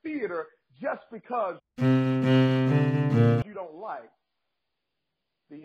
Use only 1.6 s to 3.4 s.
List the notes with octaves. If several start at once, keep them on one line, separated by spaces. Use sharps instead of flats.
C3
C3
D3
A#2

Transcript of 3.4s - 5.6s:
you don't like the